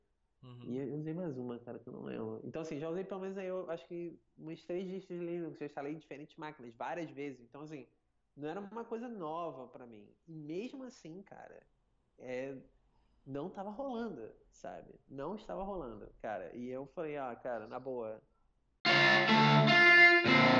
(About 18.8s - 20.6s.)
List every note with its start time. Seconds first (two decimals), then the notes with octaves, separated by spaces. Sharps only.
18.86 F4 C#5
19.29 D2 A3
19.68 F4
20.26 A#2 C4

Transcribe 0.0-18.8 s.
Uhum. E eu usei mais uma, cara, que eu não lembro. Então, assim, já usei pelo menos aí, eu acho que umas três distros de Linux. Eu instalei em diferentes máquinas, várias vezes. Então, assim, não era uma coisa nova para mim. E mesmo assim, cara, é, não estava rolando, sabe? Não estava rolando, cara. E eu falei, ah, cara, na boa.